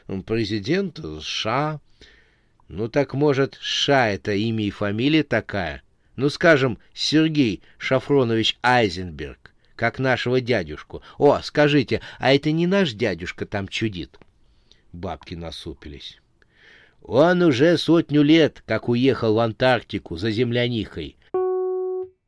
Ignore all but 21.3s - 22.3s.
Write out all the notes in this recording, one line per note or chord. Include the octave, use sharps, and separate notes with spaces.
F#4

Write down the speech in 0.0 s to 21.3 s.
«Президент США». «Ну, так, может, США— это имя и фамилия такая?» Ну, скажем, Сергей Шафронович Айзенберг, как нашего дядюшку. О, скажите, а это не наш дядюшка там чудит? Бабки насупились. Он уже сотню лет, как уехал в Антарктику за землянихой.